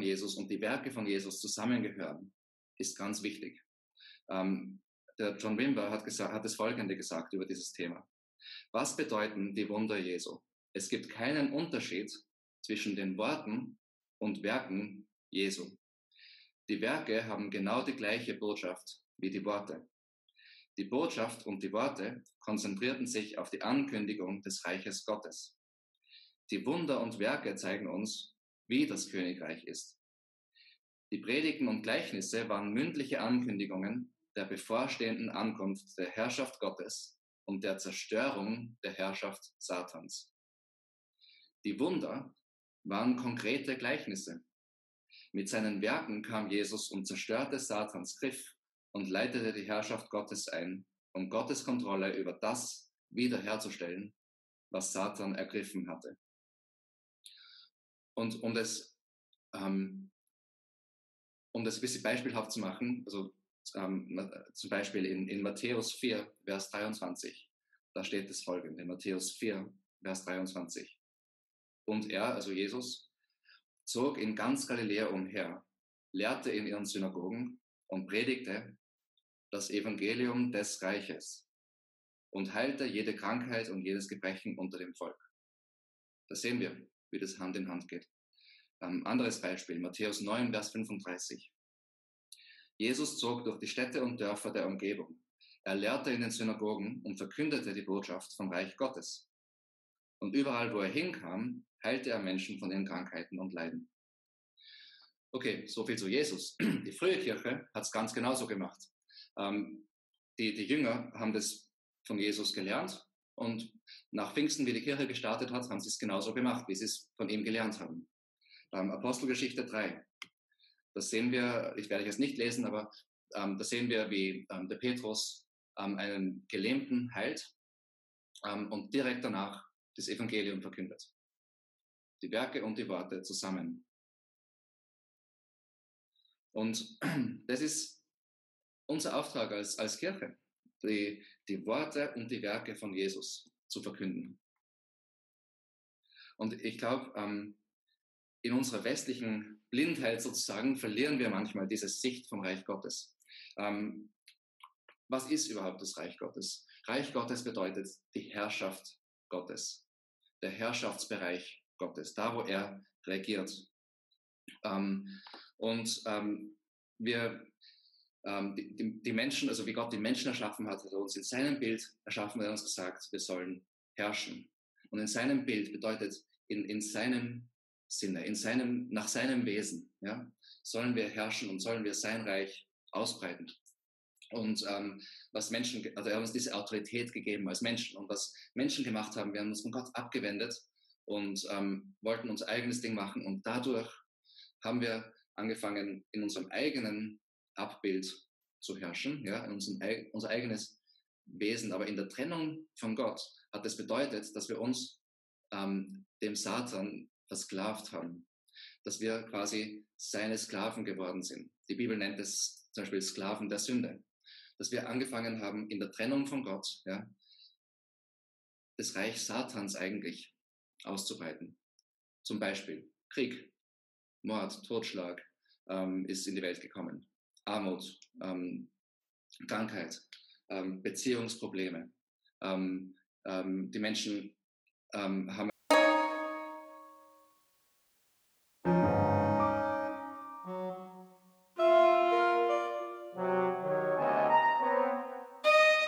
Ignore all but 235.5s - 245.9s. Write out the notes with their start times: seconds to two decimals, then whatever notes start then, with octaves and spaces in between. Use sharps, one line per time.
235.70 D#4 C#5
238.65 F3 C#4 D#4
238.83 G1 G#2
239.37 A#5 D6
240.46 F#3
241.59 F4 E5
242.12 A#4
242.49 D5
243.16 C3 F#3
243.62 D#3 F#3 G4 C#5
243.97 D2 C3 B3 D#5 G#5 A5
244.29 A#5
244.61 B3 C4 C#5
245.43 D#5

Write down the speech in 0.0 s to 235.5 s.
Jesus und die Werke von Jesus zusammengehören, ist ganz wichtig. Ähm, der John Wimber hat, gesagt, hat das Folgende gesagt über dieses Thema. Was bedeuten die Wunder Jesu? Es gibt keinen Unterschied zwischen den Worten und Werken Jesu. Die Werke haben genau die gleiche Botschaft wie die Worte. Die Botschaft und die Worte konzentrierten sich auf die Ankündigung des Reiches Gottes. Die Wunder und Werke zeigen uns, wie das Königreich ist. Die Predigten und Gleichnisse waren mündliche Ankündigungen der bevorstehenden Ankunft der Herrschaft Gottes und der Zerstörung der Herrschaft Satans. Die Wunder waren konkrete Gleichnisse, mit seinen Werken kam Jesus und zerstörte Satans Griff und leitete die Herrschaft Gottes ein, um Gottes Kontrolle über das wiederherzustellen, was Satan ergriffen hatte. Und um das, ähm, um das ein bisschen beispielhaft zu machen, also ähm, zum Beispiel in, in Matthäus 4, Vers 23, da steht das folgende, in Matthäus 4, Vers 23. Und er, also Jesus, zog in ganz Galiläa umher, lehrte in ihren Synagogen und predigte das Evangelium des Reiches und heilte jede Krankheit und jedes Gebrechen unter dem Volk. Da sehen wir, wie das Hand in Hand geht. Ähm, anderes Beispiel, Matthäus 9, Vers 35. Jesus zog durch die Städte und Dörfer der Umgebung. Er lehrte in den Synagogen und verkündete die Botschaft vom Reich Gottes. Und überall, wo er hinkam, heilte er Menschen von ihren Krankheiten und Leiden. Okay, so viel zu Jesus. Die frühe Kirche hat es ganz genauso gemacht. Ähm, die, die Jünger haben das von Jesus gelernt und nach Pfingsten, wie die Kirche gestartet hat, haben sie es genauso gemacht, wie sie es von ihm gelernt haben. Ähm, Apostelgeschichte 3. Das sehen wir, ich werde jetzt nicht lesen, aber ähm, da sehen wir, wie ähm, der Petrus ähm, einen Gelähmten heilt ähm, und direkt danach das Evangelium verkündet. Die Werke und die Worte zusammen. Und das ist unser Auftrag als, als Kirche, die, die Worte und die Werke von Jesus zu verkünden. Und ich glaube, ähm, in unserer westlichen Blindheit sozusagen verlieren wir manchmal diese Sicht vom Reich Gottes. Ähm, was ist überhaupt das Reich Gottes? Reich Gottes bedeutet die Herrschaft Gottes, der Herrschaftsbereich Gottes, da wo er regiert. Ähm, und ähm, wir, ähm, die, die, Menschen, also wie Gott die Menschen erschaffen hat, hat er uns in seinem Bild erschaffen, er hat uns gesagt, wir sollen herrschen. Und in seinem Bild bedeutet, in, in seinem Sinne, in seinem, nach seinem Wesen, ja, sollen wir herrschen und sollen wir sein Reich ausbreiten. Und ähm, was Menschen, also er hat uns diese Autorität gegeben als Menschen. Und was Menschen gemacht haben, wir haben uns von Gott abgewendet und ähm, wollten unser eigenes Ding machen. Und dadurch haben wir angefangen, in unserem eigenen Abbild zu herrschen, ja, in unserem, unser eigenes Wesen. Aber in der Trennung von Gott hat das bedeutet, dass wir uns ähm, dem Satan versklavt haben, dass wir quasi seine Sklaven geworden sind. Die Bibel nennt es zum Beispiel Sklaven der Sünde, dass wir angefangen haben in der Trennung von Gott, ja, das Reich Satans eigentlich auszubreiten. Zum Beispiel Krieg, Mord, Totschlag ähm, ist in die Welt gekommen, Armut, ähm, Krankheit, ähm, Beziehungsprobleme. Ähm, ähm, die Menschen ähm, haben